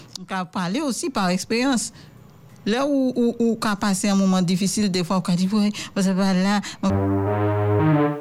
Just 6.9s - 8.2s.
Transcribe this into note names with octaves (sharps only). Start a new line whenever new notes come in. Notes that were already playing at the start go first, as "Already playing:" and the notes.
Already playing: G2
G#2
D#3
D3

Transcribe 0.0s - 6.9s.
on peut parler aussi par expérience. Là où, où, où qu'a passé un moment difficile, des fois, on dit, oui, là,